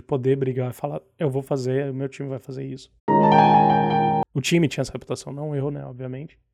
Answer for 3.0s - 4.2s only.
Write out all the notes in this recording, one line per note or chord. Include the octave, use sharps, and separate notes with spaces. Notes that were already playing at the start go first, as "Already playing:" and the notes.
D#3 G#3 C#4 F4 A#5
A5
G5
G#5
G#5
G5
G5